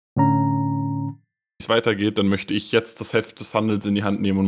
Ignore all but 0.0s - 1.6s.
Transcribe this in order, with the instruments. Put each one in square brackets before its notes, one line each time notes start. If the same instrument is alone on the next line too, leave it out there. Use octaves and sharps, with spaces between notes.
[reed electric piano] A2 D3 C#4 A#5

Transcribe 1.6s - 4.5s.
es weitergeht, dann möchte ich jetzt das Heft des Handels in die Hand nehmen und